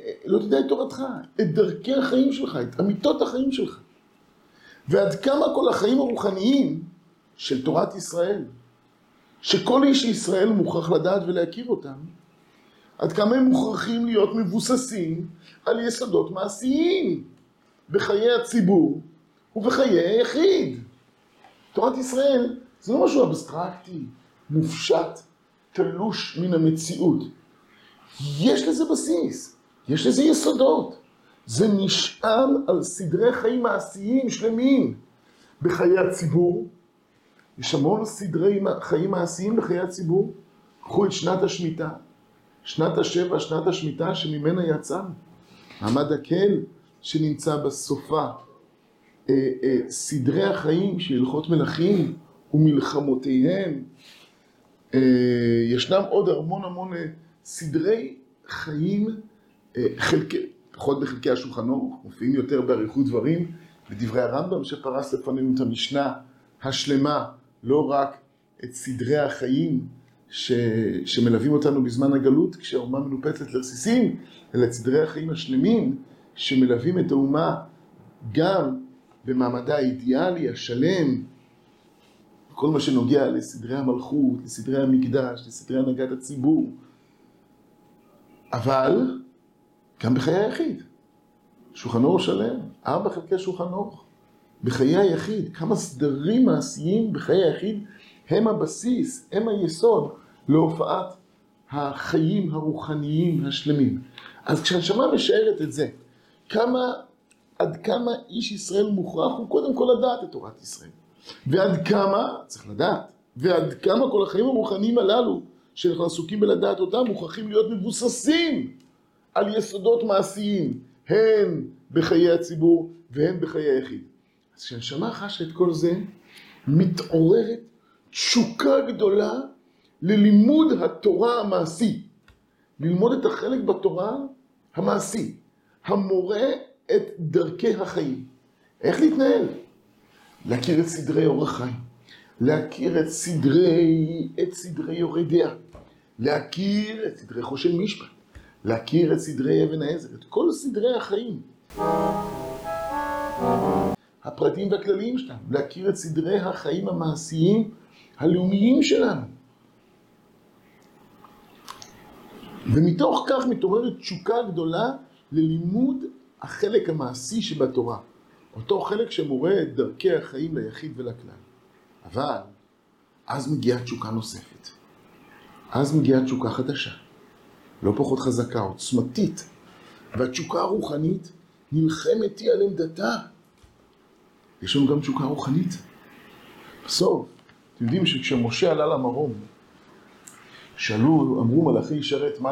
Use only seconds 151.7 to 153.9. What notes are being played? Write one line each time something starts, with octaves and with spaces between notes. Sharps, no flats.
E3 G3 D#4 G4 G#4
C3
E5 G#5
D4 C#5
B2 F#3 A#3 B3 G4
F#2 D3 D#3 G3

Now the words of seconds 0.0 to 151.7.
לא תדע את תורתך, את דרכי החיים שלך, את אמיתות החיים שלך. ועד כמה כל החיים הרוחניים של תורת ישראל, שכל איש ישראל מוכרח לדעת ולהכיר אותם, עד כמה הם מוכרחים להיות מבוססים על יסודות מעשיים בחיי הציבור ובחיי היחיד. תורת ישראל זה לא משהו אבסטרקטי, מופשט, תלוש מן המציאות. יש לזה בסיס, יש לזה יסודות. זה נשען על סדרי חיים מעשיים שלמים בחיי הציבור. יש המון סדרי חיים מעשיים בחיי הציבור. קחו את שנת השמיטה. שנת השבע, שנת השמיטה שממנה יצאנו. מעמד הקל שנמצא בסופה. אה, אה, סדרי החיים של הלכות מלכים ומלחמותיהם. אה, ישנם עוד המון המון סדרי חיים, חלקי, לפחות בחלקי השולחן ערוך, מופיעים יותר באריכות דברים, בדברי הרמב"ם שפרס לפנינו את המשנה השלמה, לא רק את סדרי החיים ש... שמלווים אותנו בזמן הגלות, כשהאומה מנופצת לרסיסים, אלא את סדרי החיים השלמים שמלווים את האומה גם במעמדה האידיאלי, השלם, כל מה שנוגע לסדרי המלכות, לסדרי המקדש, לסדרי הנהגת הציבור, אבל גם בחיי היחיד. שולחן אור שלם, ארבע חלקי שולחן אור. בחיי היחיד, כמה סדרים מעשיים בחיי היחיד הם הבסיס, הם היסוד להופעת החיים הרוחניים השלמים. אז כשהנשמה משערת את זה, כמה, עד כמה איש ישראל מוכרח הוא קודם כל לדעת את תורת ישראל. ועד כמה, צריך לדעת, ועד כמה כל החיים הרוחניים הללו שאנחנו עסוקים בלדעת אותם מוכרחים להיות מבוססים על יסודות מעשיים, הן בחיי הציבור והן בחיי היחיד. אז כשהנשמה חשה את כל זה, מתעוררת תשוקה גדולה ללימוד התורה המעשי. ללמוד את החלק בתורה המעשי, המורה את דרכי החיים. איך להתנהל? להכיר את סדרי אורח חיים, להכיר את סדרי, את סדרי יורי דעה, להכיר את סדרי חושן משפט, להכיר את סדרי אבן העזר, את כל סדרי החיים,